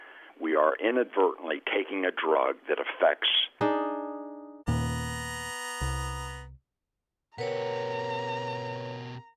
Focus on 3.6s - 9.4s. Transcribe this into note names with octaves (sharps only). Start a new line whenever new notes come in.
D4 D#4 G#4
D#2 A#2 B3 A#5
C2
B2 G4 A#4 B4 C#5 F#5 A#5